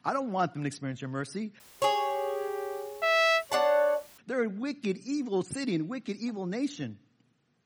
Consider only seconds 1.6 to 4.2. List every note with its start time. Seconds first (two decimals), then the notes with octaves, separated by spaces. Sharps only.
1.82 G4 G#4 C#5
3.02 E5
3.52 D4 C#5 F#5 A5